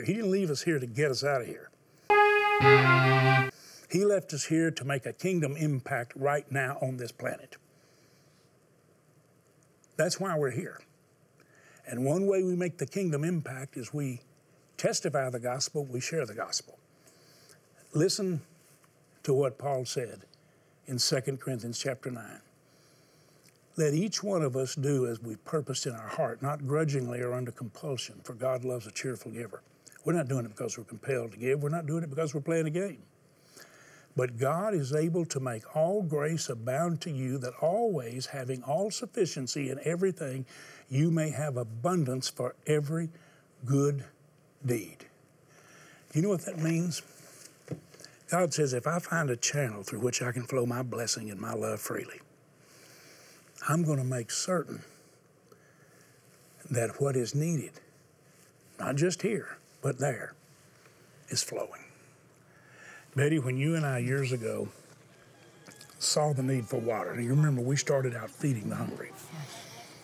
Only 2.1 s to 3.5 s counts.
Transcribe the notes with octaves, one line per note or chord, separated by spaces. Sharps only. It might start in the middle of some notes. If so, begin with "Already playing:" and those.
Already playing: G#4
C3 G#4
G4
F4
G4
G4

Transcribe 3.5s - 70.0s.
He left us here to make a kingdom impact right now on this planet. That's why we're here. And one way we make the kingdom impact is we testify the gospel, we share the gospel. Listen to what Paul said in 2 Corinthians chapter 9. Let each one of us do as we purposed in our heart, not grudgingly or under compulsion, for God loves a cheerful giver. We're not doing it because we're compelled to give. We're not doing it because we're playing a game. But God is able to make all grace abound to you, that always, having all sufficiency in everything, you may have abundance for every good deed. You know what that means? God says, if I find a channel through which I can flow my blessing and my love freely, I'm going to make certain that what is needed, not just here, but there, is flowing. Betty, when you and I years ago saw the need for water, and you remember we started out feeding the hungry.